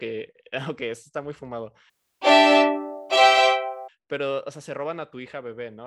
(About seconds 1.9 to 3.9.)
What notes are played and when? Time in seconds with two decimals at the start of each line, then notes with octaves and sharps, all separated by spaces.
2.24 D4 G4 E5
3.11 G4 C5 E5 G5